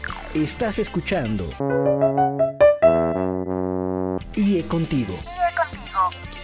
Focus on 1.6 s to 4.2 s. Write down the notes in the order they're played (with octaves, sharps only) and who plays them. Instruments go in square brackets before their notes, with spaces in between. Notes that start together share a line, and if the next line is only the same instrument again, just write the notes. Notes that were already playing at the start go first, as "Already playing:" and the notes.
Already playing: [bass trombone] C#3
[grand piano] B4
D5
E5
F#5
E5
D5
[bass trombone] E2 [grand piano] E5
[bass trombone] F#2
F#2